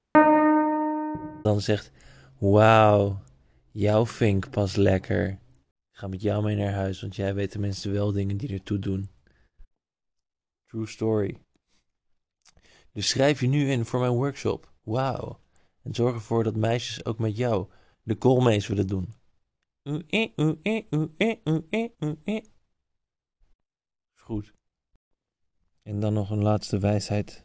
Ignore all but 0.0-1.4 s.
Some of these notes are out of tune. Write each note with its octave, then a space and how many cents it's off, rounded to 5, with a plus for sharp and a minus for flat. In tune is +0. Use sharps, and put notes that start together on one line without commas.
D#4 -30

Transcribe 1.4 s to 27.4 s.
dan zegt, wauw, jouw vink pas lekker. Ik ga met jou mee naar huis, want jij weet tenminste wel dingen die ertoe doen. True story. Dus schrijf je nu in voor mijn workshop. Wauw. En zorg ervoor dat meisjes ook met jou de koolmees willen doen. Goed. En dan nog een laatste wijsheid